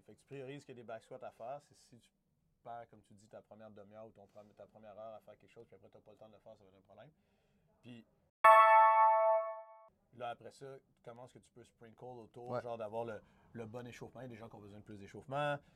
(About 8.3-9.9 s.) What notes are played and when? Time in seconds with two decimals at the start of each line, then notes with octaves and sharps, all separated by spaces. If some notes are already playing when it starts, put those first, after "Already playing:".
8.44 E5 A5 C#6